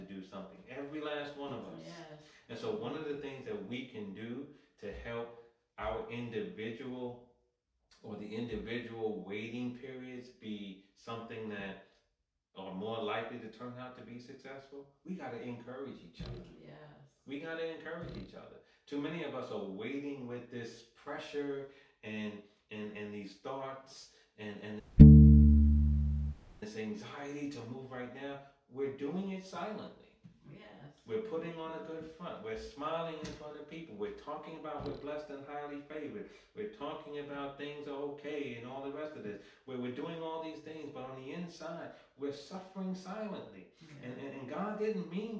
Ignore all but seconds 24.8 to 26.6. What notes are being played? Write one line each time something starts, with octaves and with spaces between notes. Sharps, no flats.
D2 D3 A3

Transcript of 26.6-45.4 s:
this anxiety to move right now. We're doing it silently. Yes. We're putting on a good front. We're smiling in front of people. We're talking about we're blessed and highly favored. We're talking about things are okay and all the rest of this. Where we're doing all these things, but on the inside, we're suffering silently. And, and, and God didn't mean